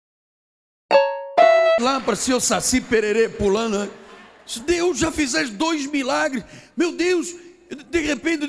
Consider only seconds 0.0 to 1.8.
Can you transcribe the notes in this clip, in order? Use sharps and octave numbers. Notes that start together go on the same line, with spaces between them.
C#5 A5 A#5
F#4 E5 F5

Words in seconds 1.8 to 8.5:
lá, parecia o Saci Pererê pulando. Né? Deus já fizeste dois milagres. Meu Deus, de repente eu